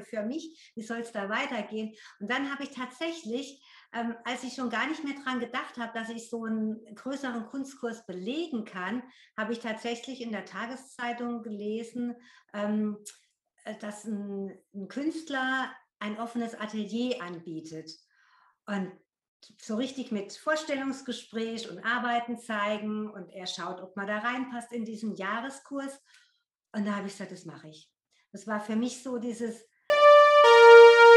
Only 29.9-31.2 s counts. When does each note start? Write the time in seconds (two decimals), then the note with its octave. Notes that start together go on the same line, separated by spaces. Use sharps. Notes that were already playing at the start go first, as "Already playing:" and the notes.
Already playing: D5
30.44 A#4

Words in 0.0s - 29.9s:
für mich. Wie soll es da weitergehen? Und dann habe ich tatsächlich, ähm, als ich schon gar nicht mehr dran gedacht habe, dass ich so einen größeren Kunstkurs belegen kann, habe ich tatsächlich in der Tageszeitung gelesen, ähm, dass ein, ein Künstler ein offenes Atelier anbietet. Und so richtig mit Vorstellungsgespräch und Arbeiten zeigen und er schaut, ob man da reinpasst in diesen Jahreskurs. Und da habe ich gesagt, das mache ich. Das war für mich so dieses,